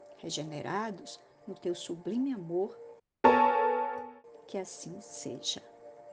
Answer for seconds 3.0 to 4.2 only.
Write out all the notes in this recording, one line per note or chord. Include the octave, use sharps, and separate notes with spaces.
B3 A4 A#4 C#5 G#5 A5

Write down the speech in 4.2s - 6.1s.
que assim seja.